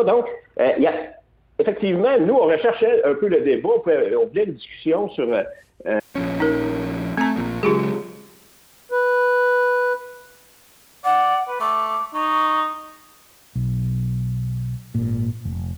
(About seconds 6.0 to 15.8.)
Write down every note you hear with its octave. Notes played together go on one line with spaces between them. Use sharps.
A#1 F3 C#4
D#4 A#4
A3 C4 A#5
A#1 F3 A#3
C#3 F#3 G#3 F4 G4 G#4
B4
D5 F#5
B4
A3 D6
D#4 C#6
B1
G#1 A#2
F1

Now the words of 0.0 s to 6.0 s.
Donc, il y a, effectivement, nous, on recherchait un peu le débat, on voulait une discussion sur,